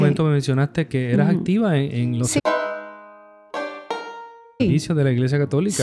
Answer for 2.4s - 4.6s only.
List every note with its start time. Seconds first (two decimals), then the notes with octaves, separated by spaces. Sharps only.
2.45 G#3 D#4 B4 E5
3.54 D4 G4 C#5
3.90 A#4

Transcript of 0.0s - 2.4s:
momento me mencionaste que eras activa en, en los Sí.